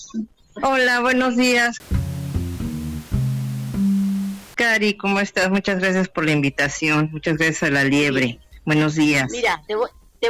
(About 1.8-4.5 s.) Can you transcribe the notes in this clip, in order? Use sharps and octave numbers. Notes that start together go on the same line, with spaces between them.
F2 C#3
F2
D#2 D3
C3 G#3
G3